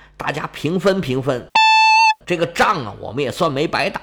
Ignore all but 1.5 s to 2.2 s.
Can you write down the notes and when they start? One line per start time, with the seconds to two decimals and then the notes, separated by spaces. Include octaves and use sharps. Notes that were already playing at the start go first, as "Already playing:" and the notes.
1.56 A5